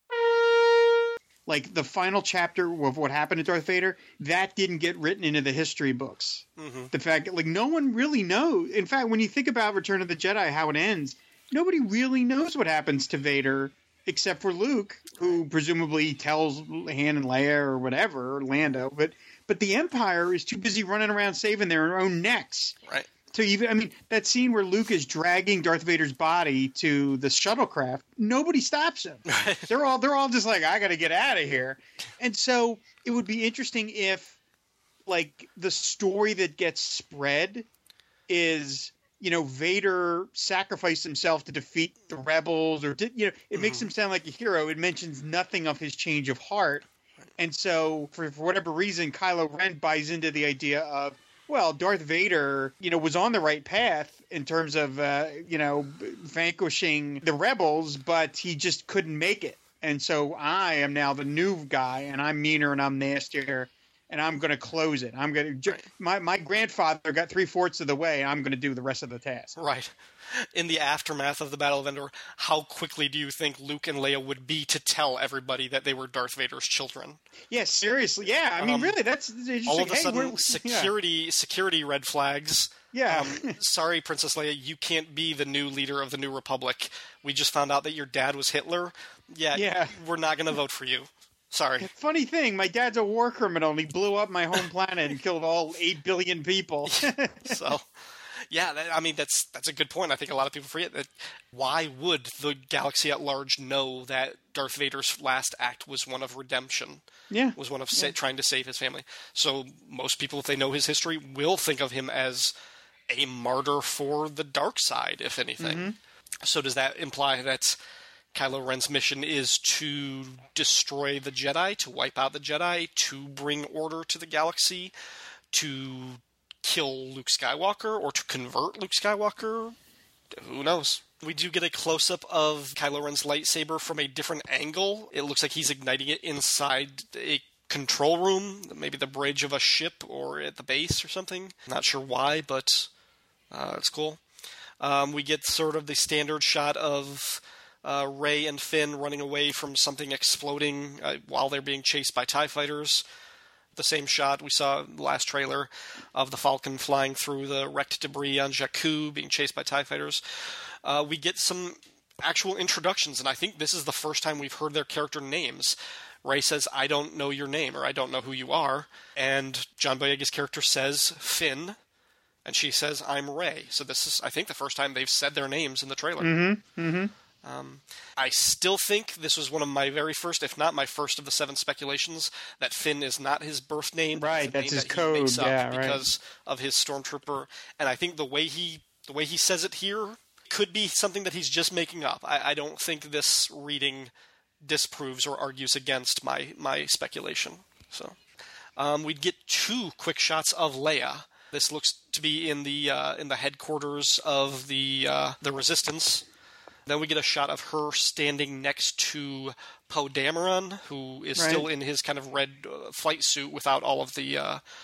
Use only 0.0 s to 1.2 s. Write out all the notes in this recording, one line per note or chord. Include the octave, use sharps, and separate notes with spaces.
A#4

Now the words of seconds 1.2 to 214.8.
like the final chapter of what happened to Darth Vader, that didn't get written into the history books. The fact that, like, no one really knows. In fact, when you think about Return of the Jedi, how it ends, nobody really knows what happens to Vader except for Luke, who presumably tells Han and Leia or whatever, or Lando. But but the Empire is too busy running around saving their own necks. Right. So even I mean that scene where Luke is dragging Darth Vader's body to the shuttlecraft, nobody stops him. they're all they're all just like, I got to get out of here. And so it would be interesting if, like, the story that gets spread is you know Vader sacrificed himself to defeat the rebels, or did, you know it makes mm-hmm. him sound like a hero. It mentions nothing of his change of heart, and so for, for whatever reason, Kylo Ren buys into the idea of well, Darth Vader, you know, was on the right path in terms of, uh, you know, vanquishing the rebels, but he just couldn't make it. And so I am now the new guy, and I'm meaner and I'm nastier, and I'm going to close it. I'm going to. My my grandfather got three fourths of the way. I'm going to do the rest of the task. Right. In the aftermath of the Battle of Endor, how quickly do you think Luke and Leia would be to tell everybody that they were Darth Vader's children? Yeah, seriously. Yeah, I mean, Um, really, that's All like, of a hey, sudden, we're- yeah. security security red flags. Yeah. Um, sorry, Princess Leia, you can't be the new leader of the New Republic. We just found out that your dad was Hitler. Yeah, Yeah. we're not going to vote for you. Sorry. Funny thing, my dad's a war criminal. and He blew up my home planet and killed all eight billion people. so yeah that, i mean that's that's a good point. I think a lot of people forget that why would the galaxy at large know that darth vader's last act was one of redemption? Yeah. was one of sa- trying to save his family. So most people if they know his history will think of him as a martyr for the dark side if anything. Mm-hmm. So does that imply that Kylo Ren's mission is to destroy the Jedi, to wipe out the Jedi, to bring order to the galaxy, to kill Luke Skywalker, or to convert Luke Skywalker? Who knows? We do get a close up of Kylo Ren's lightsaber from a different angle. It looks like he's igniting it inside a control room, maybe the bridge of a ship or at the base or something. Not sure why, but uh, it's cool. Um, we get sort of the standard shot of uh, Rey and Finn running away from something exploding uh, while they're being chased by TIE fighters. The same shot we saw in the last trailer of the Falcon flying through the wrecked debris on Jakku, being chased by TIE fighters. Uh, we get some actual introductions, and I think this is the first time we've heard their character names. Rey says, I don't know your name, or I don't know who you are. And John Boyega's character says, Finn, and she says, "I'm Rey." So this is, I think, the first time they've said their names in the trailer. Mm-hmm. Mm-hmm. Um, I still think this was one of my very first, if not my first, of the seven speculations that Finn is not his birth name. Right, that's his that code, yeah, right. because of his stormtrooper. And I think the way he, the way he says it here, could be something that he's just making up. I, I don't think this reading disproves or argues against my my speculation. So. Um, we'd get two quick shots of Leia. This looks to be in the uh, in the headquarters of the uh, the Resistance. Then we get a shot of her standing next to Poe Dameron, who is Right. still in his kind of red uh, flight suit without all of the uh,